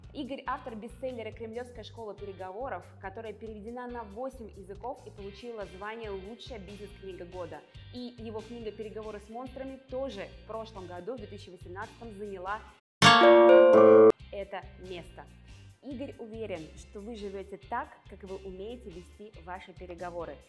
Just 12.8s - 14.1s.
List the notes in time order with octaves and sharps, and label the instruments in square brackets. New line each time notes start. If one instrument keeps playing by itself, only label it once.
[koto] A3 A#3 C#5
[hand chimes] F4 D5
C5
[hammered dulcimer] A2 D6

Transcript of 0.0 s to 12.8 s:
Игорь– автор бестселлера «Кремлевская школа переговоров», которая переведена на 8 языков и получила звание «Лучшая бизнес-книга года». И его книга «Переговоры с монстрами» тоже в прошлом году, в 2018, заняла